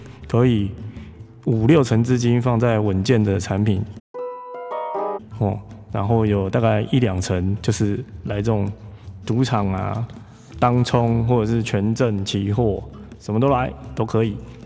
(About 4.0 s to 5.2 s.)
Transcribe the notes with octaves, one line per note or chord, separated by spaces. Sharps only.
B4 E6
F5
D5 D#5 A#5 C#6
G3 D#4 G#4